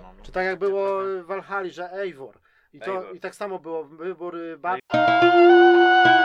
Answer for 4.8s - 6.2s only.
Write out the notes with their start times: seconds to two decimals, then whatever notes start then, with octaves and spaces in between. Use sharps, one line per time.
4.94 D#4 F5
5.08 E4
5.22 F4
5.50 F#5
5.78 F#5
6.05 E4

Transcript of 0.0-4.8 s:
No, no. Czy tak jak było w Valhalla, że Eivor. I, to, Eivor. I tak samo było wybór y, babki.